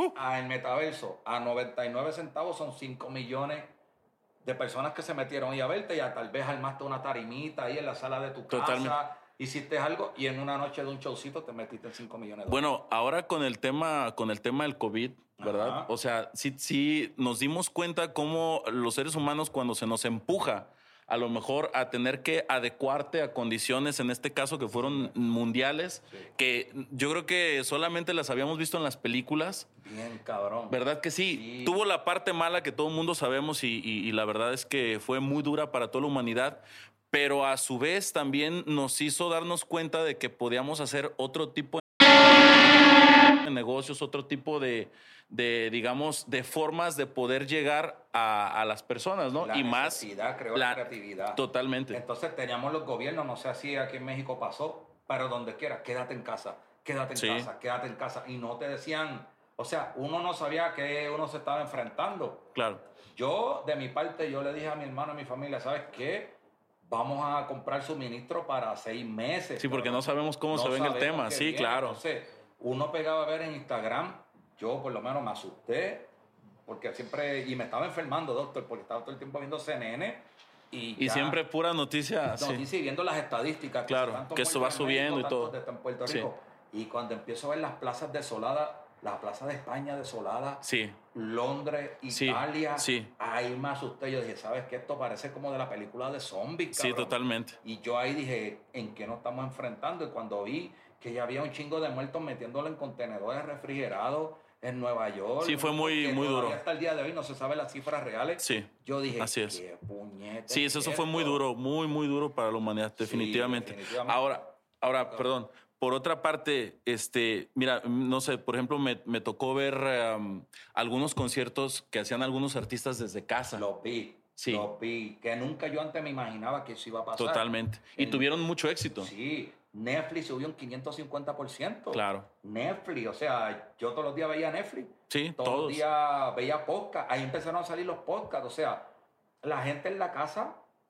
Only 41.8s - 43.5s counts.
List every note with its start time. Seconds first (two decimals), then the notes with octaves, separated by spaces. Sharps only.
42.01 C#4 D4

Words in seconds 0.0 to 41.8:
A el metaverso. A 99 centavos son 5 millones de personas que se metieron y a verte. Y a tal vez armaste una tarimita ahí en la sala de tu casa hiciste algo y en una noche de un showcito te metiste en 5 millones de dólares. Bueno, ahora con el tema, con el tema del COVID, ¿verdad? O sea, sí, sí nos dimos cuenta cómo los seres humanos cuando se nos empuja a lo mejor a tener que adecuarte a condiciones, en este caso que fueron mundiales, que yo creo que solamente las habíamos visto en las películas. Bien, cabrón. ¿Verdad que sí? Tuvo la parte mala que todo el mundo sabemos y, la verdad es que fue muy dura para toda la humanidad, pero a su vez también nos hizo darnos cuenta de que podíamos hacer otro tipo